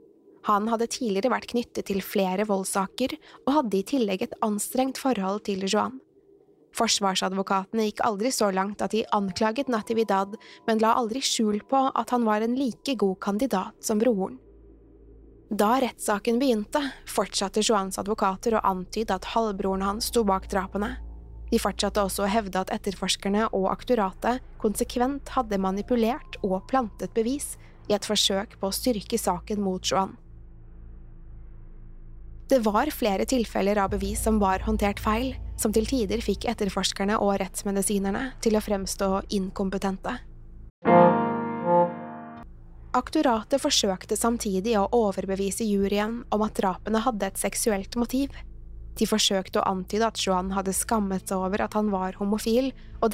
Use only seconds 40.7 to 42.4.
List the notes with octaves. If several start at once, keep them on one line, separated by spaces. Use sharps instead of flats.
G#2 D#3 F3 A#3 F4
F3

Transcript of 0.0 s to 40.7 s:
Han hadde tidligere vært knyttet til flere voldssaker og hadde i tillegg et anstrengt forhold til Joan. Forsvarsadvokatene gikk aldri så langt at de anklaget Natividad, men la aldri skjul på at han var en like god kandidat som broren. Da rettssaken begynte, fortsatte Joans advokater å antyde at halvbroren hans sto bak drapene. De fortsatte også å hevde at etterforskerne og aktoratet konsekvent hadde manipulert og plantet bevis i et forsøk på å styrke saken mot Joan. Det var flere tilfeller av bevis som var håndtert feil, som til tider fikk etterforskerne og rettsmedisinerne til å fremstå inkompetente.